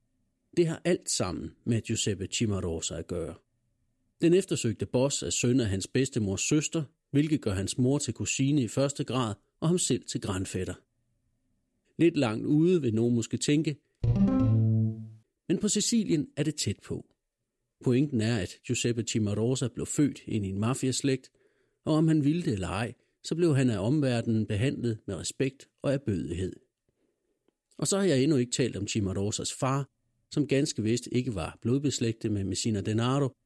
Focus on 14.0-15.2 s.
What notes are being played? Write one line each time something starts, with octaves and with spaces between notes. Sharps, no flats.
A#2
G3
C4
A2